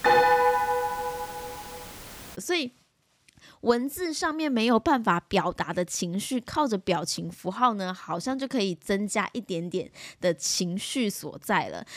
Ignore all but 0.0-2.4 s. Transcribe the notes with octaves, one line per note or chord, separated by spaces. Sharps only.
B4 G#5 B5 D#6 A6